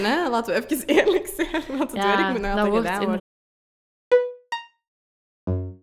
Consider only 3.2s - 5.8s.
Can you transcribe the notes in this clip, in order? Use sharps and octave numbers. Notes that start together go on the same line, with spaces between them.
B4
A#5
F#2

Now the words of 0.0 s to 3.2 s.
Hè? Laten we even eerlijk zijn. Want het ja, werk moet nog dat wordt gedaan worden.